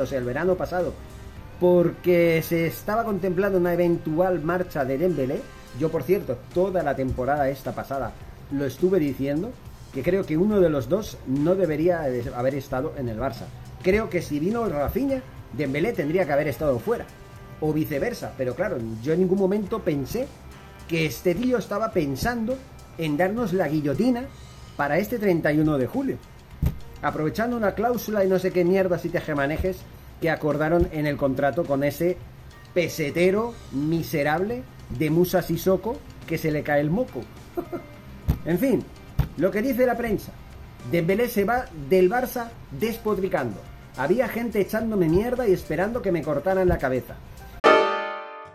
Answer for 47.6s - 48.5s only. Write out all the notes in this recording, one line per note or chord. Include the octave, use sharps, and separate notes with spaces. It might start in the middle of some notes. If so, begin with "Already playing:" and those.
D4 F4 G4 A4 D#5